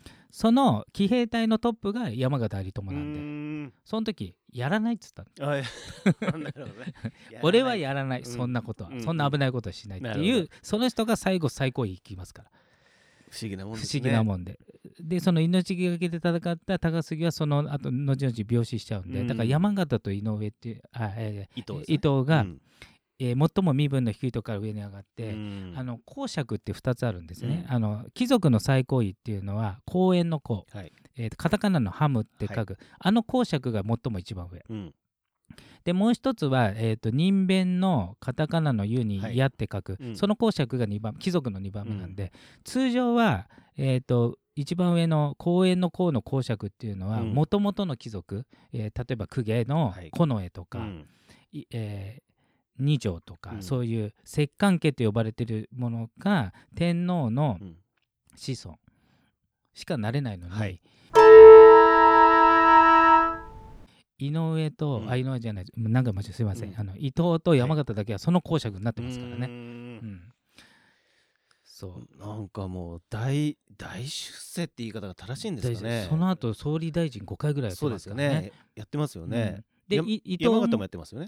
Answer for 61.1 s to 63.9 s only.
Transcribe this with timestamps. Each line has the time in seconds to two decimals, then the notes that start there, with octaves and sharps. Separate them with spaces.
61.15 E4 A4 A5 A#5